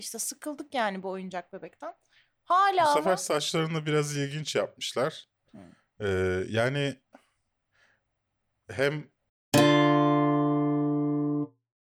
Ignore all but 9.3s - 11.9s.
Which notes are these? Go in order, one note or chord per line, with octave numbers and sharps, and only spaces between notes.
D3 F4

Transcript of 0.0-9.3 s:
İşte sıkıldık yani bu oyuncak bebekten. Hala Bu ama sefer saçlarını biraz ilginç yapmışlar. Ee, yani hem